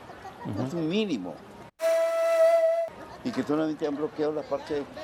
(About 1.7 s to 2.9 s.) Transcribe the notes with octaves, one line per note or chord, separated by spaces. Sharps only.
E5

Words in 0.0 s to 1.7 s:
Es un mínimo.